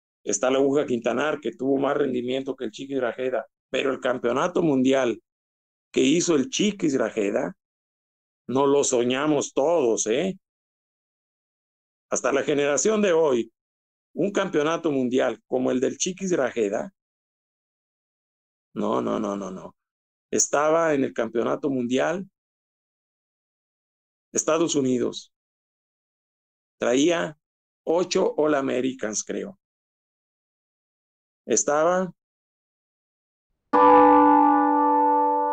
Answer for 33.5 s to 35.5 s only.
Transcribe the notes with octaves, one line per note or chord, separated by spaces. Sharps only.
D4 B4 G#5 D6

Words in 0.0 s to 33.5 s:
está la aguja Quintanar, que tuvo más rendimiento que el Chiquis Rajeda. Pero el campeonato mundial que hizo el Chiquis Rajeda, no lo soñamos todos, ¿eh? Hasta la generación de hoy, un campeonato mundial como el del Chiquis Rajeda, no, no, no, no, no. Estaba en el campeonato mundial Estados Unidos. Traía ocho All Americans, creo. Estaba